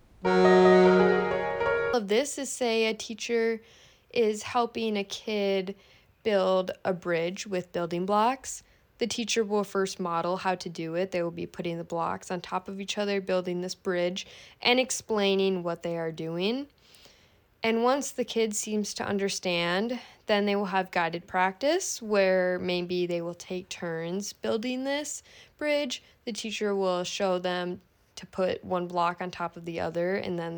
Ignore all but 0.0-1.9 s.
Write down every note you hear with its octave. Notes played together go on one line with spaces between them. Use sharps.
F#3 A#4
D#5
D#5
A#4
G#4
C#5
A#4
C#5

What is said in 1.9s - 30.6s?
of this is say a teacher is helping a kid build a bridge with building blocks. The teacher will first model how to do it. They will be putting the blocks on top of each other, building this bridge, and explaining what they are doing. And once the kid seems to understand, then they will have guided practice where maybe they will take turns building this bridge. The teacher will show them to put one block on top of the other, and then